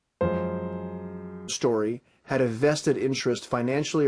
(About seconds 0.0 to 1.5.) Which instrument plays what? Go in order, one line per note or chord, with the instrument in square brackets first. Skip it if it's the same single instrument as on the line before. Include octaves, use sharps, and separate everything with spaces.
[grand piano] F#2 F3 G#3 C5